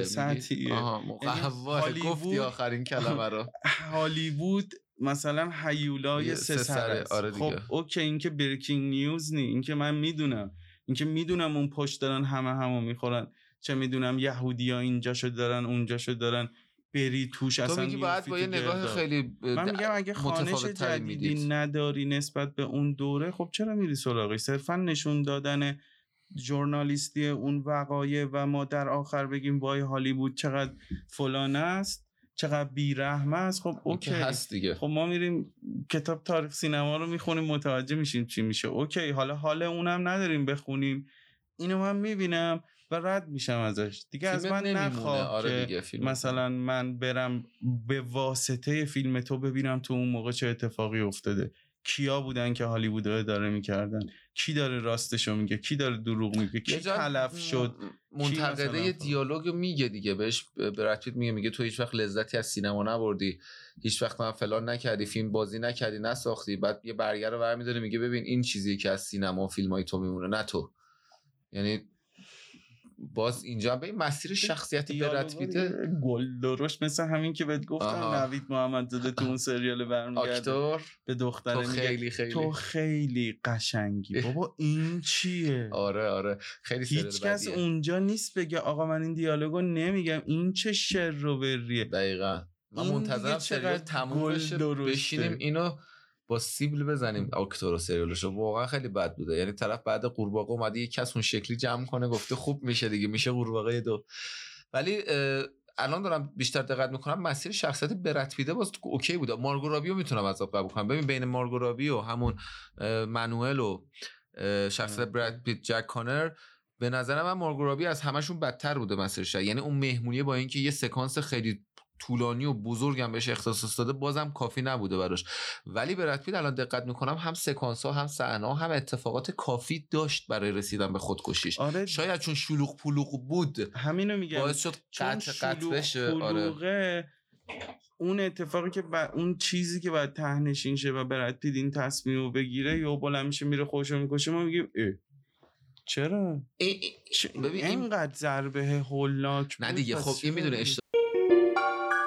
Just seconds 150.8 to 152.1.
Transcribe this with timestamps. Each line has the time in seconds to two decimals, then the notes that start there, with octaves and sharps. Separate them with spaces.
150.94 A#4
151.14 F#4
151.30 F4 D5
151.56 D5 G5 C#6 F6 D7
151.91 D6 F#6 G#6